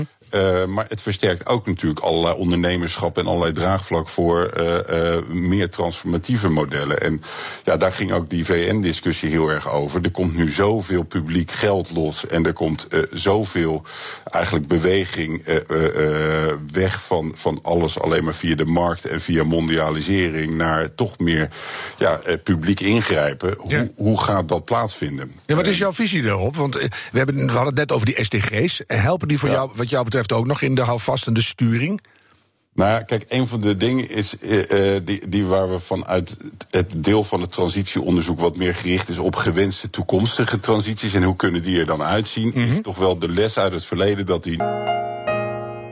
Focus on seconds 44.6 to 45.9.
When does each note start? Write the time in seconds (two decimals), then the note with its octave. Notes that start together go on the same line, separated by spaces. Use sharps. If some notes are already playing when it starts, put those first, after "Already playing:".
Already playing: A#2 G#3 F5
44.87 F5
45.27 A#2 G#3 D#5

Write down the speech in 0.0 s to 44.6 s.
Eh, maar het versterkt ook natuurlijk allerlei ondernemerschap en allerlei draagvlak voor eh, eh, meer transformatieve modellen. En ja, daar ging ook die VN-discussie heel erg over. Er komt nu zoveel publiek geld los en er komt zoveel eigenlijk beweging weg van, van alles alleen maar via de markt en via mondialisering naar toch meer ja, publiek ingrijpen. Ja. Hoe, hoe gaat dat plaatsvinden? Ja, wat is jouw visie daarop? Want we, hebben, we hadden het net over die SDG's. Helpen die voor Ja. jou, wat jou betreft, ook nog in de houvastende sturing? Nou ja, kijk, een van de dingen is eh, eh, die, die waar we vanuit het deel van het transitieonderzoek wat meer gericht is op gewenste toekomstige transities en hoe kunnen die er dan uitzien, is toch wel de les uit het verleden dat die